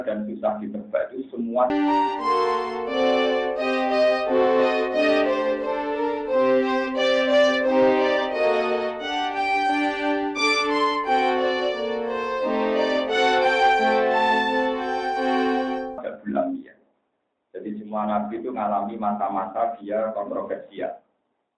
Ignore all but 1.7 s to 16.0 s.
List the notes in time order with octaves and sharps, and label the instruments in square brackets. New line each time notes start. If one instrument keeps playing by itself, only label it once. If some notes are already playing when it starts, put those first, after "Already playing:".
Already playing: [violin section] D4 G4
A#5
A#3 F#4 A4 C6
C4 F#4 A4 D5
C4 G4 D#5
D#5
C4 F#4 A4
D#5
A3 D4 G4 D#5
C5
D4 A4 C5
A#4
C4 G4 C5
C5
C4 G4 D5
D5
C4 D#4 G4 C5
D5
A#3 F#4 A4 D#5
D4 G4 F#5
G5
D4 G4
D4 A4 D6
C6
C4 F#4 A4 G5
D5
A#3 F#4 A4
C5
A3 C4 D#4 G4
D5
C4 F#4 A4 F#5
G5
A3 C4 F#4 A4
A5
C4 F#4 A4
G5
C4 F#4 A4